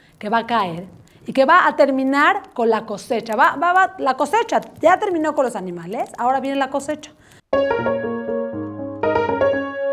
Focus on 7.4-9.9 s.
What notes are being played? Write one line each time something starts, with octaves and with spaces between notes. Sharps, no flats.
C#4 C#5
A#4
A#2
C#5
A#3
A#3
G#2
C#4
G#2 A#4 D#5
A#4
C#4 A#4
C#5
C#4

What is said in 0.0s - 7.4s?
que va a caer y que va a terminar con la cosecha. Va, va, la cosecha ya terminó con los animales, ahora viene la cosecha.